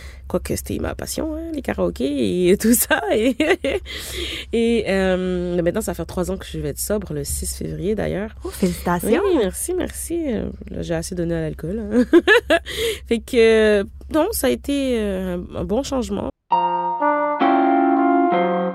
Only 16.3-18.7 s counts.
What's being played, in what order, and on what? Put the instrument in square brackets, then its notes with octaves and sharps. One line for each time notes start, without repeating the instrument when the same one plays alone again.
[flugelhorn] F3 [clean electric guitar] A#5
[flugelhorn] D4
[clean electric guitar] C#4 E4 G5 [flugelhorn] F4
[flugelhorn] F4
[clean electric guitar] F#3 C5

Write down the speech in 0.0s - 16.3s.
quoique c'était ma passion, hein, les karaokés et tout ça. Et, et euh, maintenant, ça fait trois ans que je vais être sobre, le 6 février d'ailleurs. Oh, Oui, félicitations. merci, merci. Euh, j'ai assez donné à l'alcool. hein. fait que, non, ça a été euh, un, bon changement.